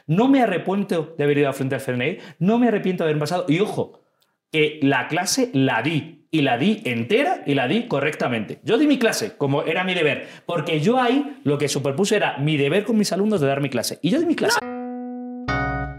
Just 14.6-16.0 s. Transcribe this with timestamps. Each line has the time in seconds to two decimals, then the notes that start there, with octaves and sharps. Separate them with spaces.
14.62 B3
15.48 B1 C#3 D#5 F#5